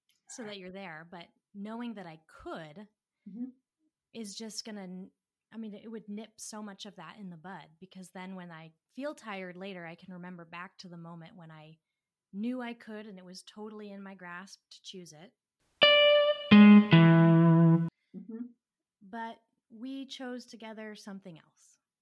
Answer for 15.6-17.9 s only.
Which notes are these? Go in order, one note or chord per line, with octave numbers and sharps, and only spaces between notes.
D5
G#3
E3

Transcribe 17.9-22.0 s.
Hmm But we chose together something else.